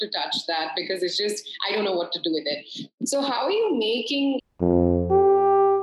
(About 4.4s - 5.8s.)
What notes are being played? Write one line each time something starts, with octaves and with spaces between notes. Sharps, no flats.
F2
G4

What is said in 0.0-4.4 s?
to touch that because it's just, I don't know what to do with it. So, how are you making